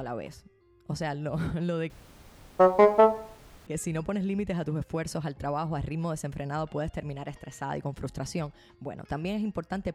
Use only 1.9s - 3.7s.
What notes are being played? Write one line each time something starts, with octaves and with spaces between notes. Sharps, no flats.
F#3
G#3
A3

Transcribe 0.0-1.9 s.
la vez. O sea, lo, de